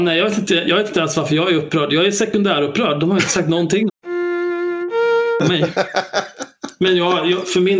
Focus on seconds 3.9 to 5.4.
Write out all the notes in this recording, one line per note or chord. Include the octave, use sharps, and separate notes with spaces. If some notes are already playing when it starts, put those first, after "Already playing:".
F4
A#4